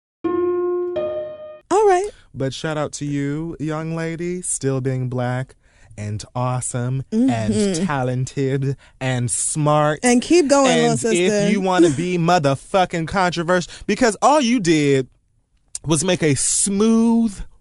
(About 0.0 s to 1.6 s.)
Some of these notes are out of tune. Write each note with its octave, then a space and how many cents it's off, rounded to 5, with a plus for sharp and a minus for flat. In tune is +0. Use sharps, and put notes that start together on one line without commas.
F4 +30
D#5 -30